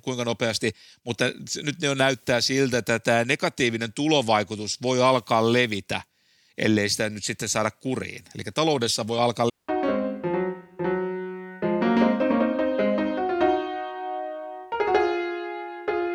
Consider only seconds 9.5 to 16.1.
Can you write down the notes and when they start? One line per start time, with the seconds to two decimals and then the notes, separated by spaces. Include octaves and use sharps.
9.68 D#4 F#4
9.83 C#4
9.88 G#3 C4
10.24 F3
10.34 F#3
10.79 F3
10.84 F#3
11.62 F3 G#3
11.81 F#3 A#3
11.97 A#3
12.01 G#3 C4
12.20 C4 D#4
12.30 A#3 C#4
12.40 C4 D#4
12.59 C4 D#4
12.78 G#3 C4
12.98 C4 D#4
13.17 F#4
13.29 F4
13.41 D#4 F#4
14.72 A#4
14.80 G#4
14.87 F#4
14.94 F4 G#4
15.88 F4 G#4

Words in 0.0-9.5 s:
kuinka nopeasti, mutta nyt ne on näyttää siltä, että tämä negatiivinen tulovaikutus voi alkaa levitä, ellei sitä nyt sitten saada kuriin. Eli taloudessa voi alkaa